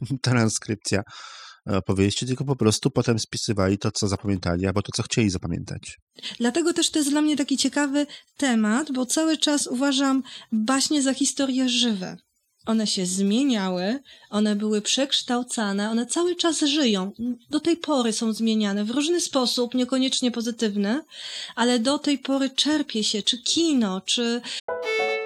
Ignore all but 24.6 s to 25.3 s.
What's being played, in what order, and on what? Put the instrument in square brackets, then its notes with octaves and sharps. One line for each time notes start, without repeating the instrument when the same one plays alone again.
[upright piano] B4 E5
[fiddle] A4
[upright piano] C#5 F#5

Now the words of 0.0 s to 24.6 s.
transkrypcja opowieści, tylko po prostu potem spisywali to, co zapamiętali, albo to, co chcieli zapamiętać. Dlatego też to jest dla mnie taki ciekawy temat, bo cały czas uważam baśnie za historie żywe. One się zmieniały, one były przekształcane, one cały czas żyją. Do tej pory są zmieniane w różny sposób, niekoniecznie pozytywny, ale do tej pory czerpie się, czy kino, czy,